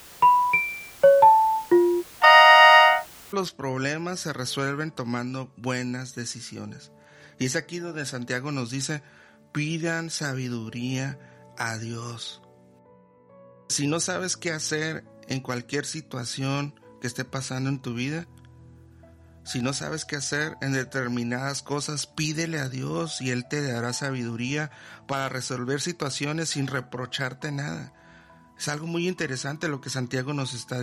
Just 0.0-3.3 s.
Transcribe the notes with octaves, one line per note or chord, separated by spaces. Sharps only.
B5
D7
C#5
A5
F4
D#5 F5 F#5 A#5